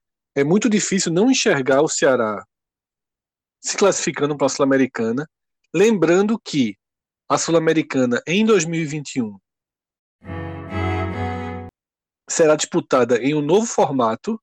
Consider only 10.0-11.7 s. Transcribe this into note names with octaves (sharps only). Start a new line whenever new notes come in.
F#2 C#3 E3
F#2 F#3 E4 G#4
F#2 F#3 B3 G#4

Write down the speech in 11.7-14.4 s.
será disputada em um novo formato,